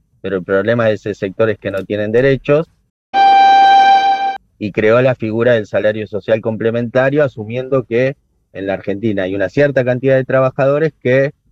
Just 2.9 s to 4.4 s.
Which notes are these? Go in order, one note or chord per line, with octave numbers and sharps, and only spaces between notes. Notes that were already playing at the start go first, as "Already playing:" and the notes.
G5